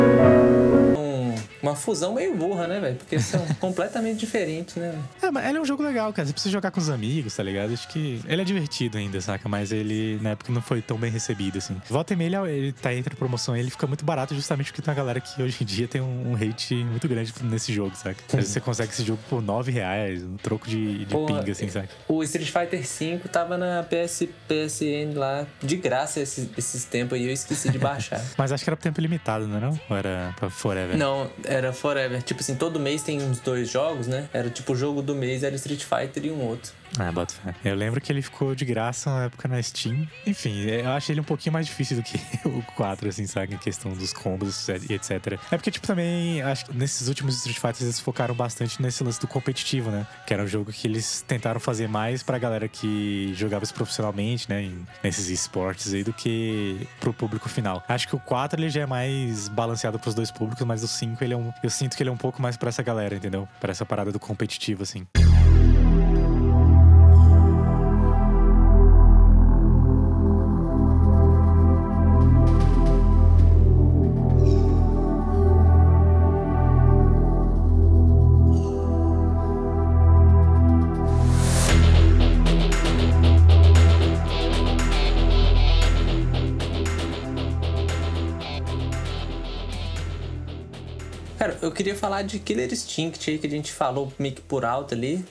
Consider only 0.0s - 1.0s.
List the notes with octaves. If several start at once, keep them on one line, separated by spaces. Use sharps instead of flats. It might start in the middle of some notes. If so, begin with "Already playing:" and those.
Already playing: B2 A#3 C#4 B4 C#5
E5
B2 D#5
A#3 C#4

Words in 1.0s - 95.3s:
Um, uma fusão meio burra, né, velho? Porque são completamente diferentes, né? É, mas ele é um jogo legal, cara. Você precisa jogar com os amigos, tá ligado? Acho que ele é divertido ainda, saca? Mas ele, na época, não foi tão bem recebido, assim. Volta e meia, ele, tá entre promoção e ele fica muito barato justamente porque tem uma galera que hoje em dia tem um, um hate muito grande nesse jogo, saca? Às vezes você consegue esse jogo por 9 reais, um troco de, de Porra, pinga, assim, saca? O Street Fighter V tava na PS, PSN lá, de graça esses, esses tempos aí, eu esqueci de baixar. Mas acho que era tempo limitado, não não? Ou era pra forever? Não, era Forever. Tipo assim, todo mês tem uns dois jogos, né? Era tipo o jogo do mês era Street Fighter e um outro. Ah, bota fé. Eu lembro que ele ficou de graça na época na Steam. Enfim, eu achei ele um pouquinho mais difícil do que o 4, assim, sabe? Em questão dos combos e etc. É porque, tipo, também, acho que nesses últimos Street Fighters eles focaram bastante nesse lance do competitivo, né? Que era um jogo que eles tentaram fazer mais pra galera que jogava isso profissionalmente, né? nesses esportes aí, do que pro público final. Acho que o 4 ele já é mais balanceado pros dois públicos, mas o 5 ele é um. Eu sinto que ele é um pouco mais pra essa galera, entendeu? Pra essa parada do competitivo, assim. Cara, queria falar de Killer Instinct aí, que a gente falou meio que por alto ali.